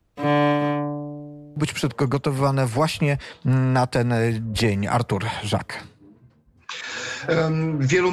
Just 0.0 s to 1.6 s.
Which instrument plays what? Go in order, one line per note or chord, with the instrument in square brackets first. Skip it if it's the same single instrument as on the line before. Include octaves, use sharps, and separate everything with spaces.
[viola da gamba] D3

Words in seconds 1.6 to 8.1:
być przygotowywane właśnie na ten dzień? Artur Żak. Wielu